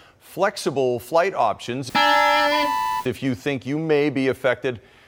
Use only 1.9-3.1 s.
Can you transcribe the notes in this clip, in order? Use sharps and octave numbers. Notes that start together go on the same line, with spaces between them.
D4 G#5 A#5 E6
A5 B5